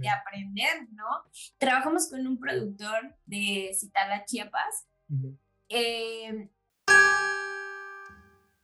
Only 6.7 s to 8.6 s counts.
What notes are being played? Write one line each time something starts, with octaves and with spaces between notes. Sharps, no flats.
G4 G#5